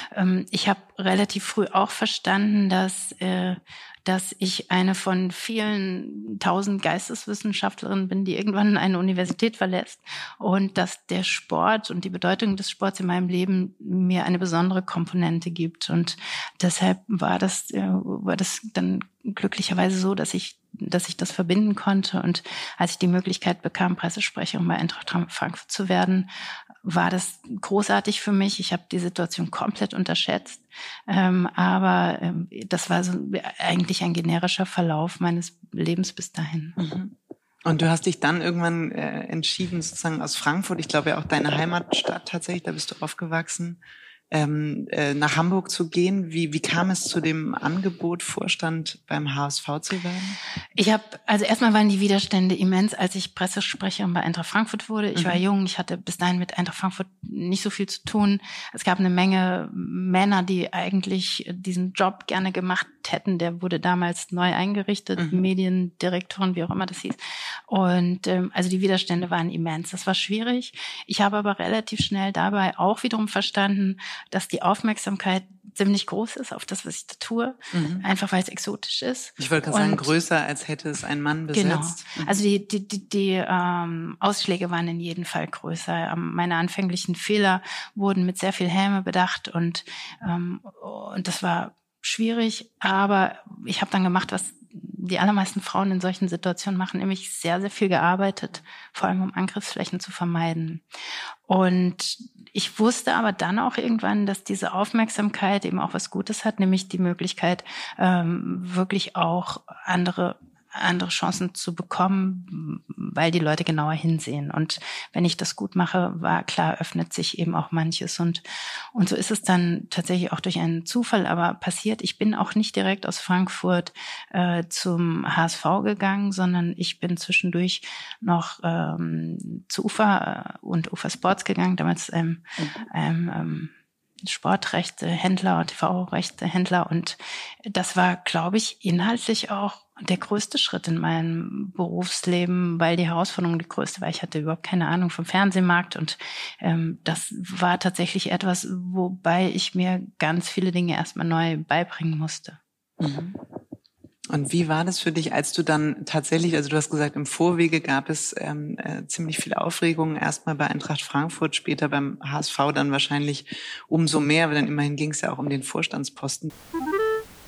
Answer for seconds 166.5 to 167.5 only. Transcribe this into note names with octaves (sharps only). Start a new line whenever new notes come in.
E4
C4
D#4
G4
A4